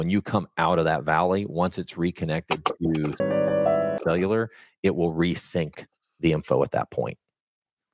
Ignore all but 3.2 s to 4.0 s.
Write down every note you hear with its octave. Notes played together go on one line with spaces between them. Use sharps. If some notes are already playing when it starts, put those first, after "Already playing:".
Already playing: G#2 D#3 G3 C4 B4 C#5
D5
D5
E5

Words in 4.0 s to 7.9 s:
cellular, it will resync the info at that point